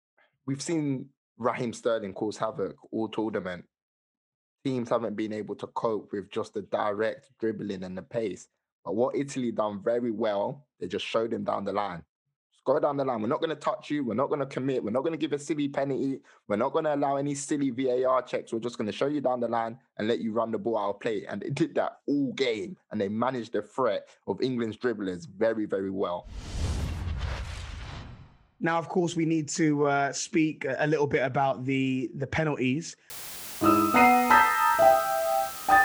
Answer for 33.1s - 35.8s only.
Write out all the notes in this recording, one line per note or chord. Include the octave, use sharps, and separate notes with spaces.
G#2 E4 D#6 E6
B3 F#5 A#5 C7 D#7
A5 A#5 D#6 E6 G6 B6
E5 G5
G5 D#6 A6